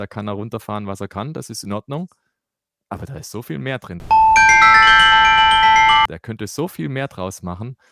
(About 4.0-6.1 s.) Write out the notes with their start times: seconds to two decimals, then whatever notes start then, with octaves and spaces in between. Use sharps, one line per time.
4.11 A5
4.36 G6 D7
4.49 C7
4.62 E6 B6
4.74 A6
4.82 F#7
4.87 G6 G7
5.00 F#7
5.12 A5
5.25 D7
5.38 A5 F#7
5.51 G7
5.63 A5 B6
5.76 C7
5.89 D6 F#7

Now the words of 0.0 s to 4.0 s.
da kann er runterfahren, was er kann, das ist in Ordnung. Aber da ist so viel mehr drin.